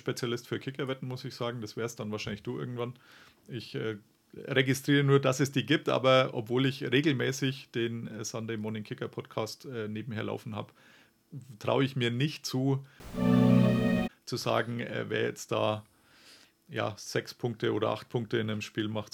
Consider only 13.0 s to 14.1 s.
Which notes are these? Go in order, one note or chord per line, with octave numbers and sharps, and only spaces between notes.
B2 F#3 A3 D5
D#5
A#2 F#3